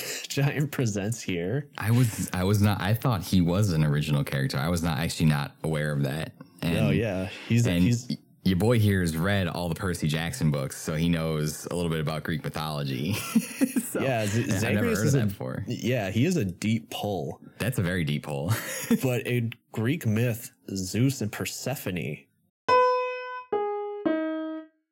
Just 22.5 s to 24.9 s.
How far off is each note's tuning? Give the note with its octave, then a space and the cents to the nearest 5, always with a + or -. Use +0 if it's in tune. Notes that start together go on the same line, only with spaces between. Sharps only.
B4 +25
G#4 -15
D#4 +30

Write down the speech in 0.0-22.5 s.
Giant presents here. I was I was not I thought he was an original character. I was not actually not aware of that. And, oh yeah, he's and he's your boy here has read all the Percy Jackson books, so he knows a little bit about Greek mythology. so, yeah. Z- I've never Zagreus heard is of a, that before. yeah, he is a deep pull. That's a very deep hole. but in Greek myth, Zeus and Persephone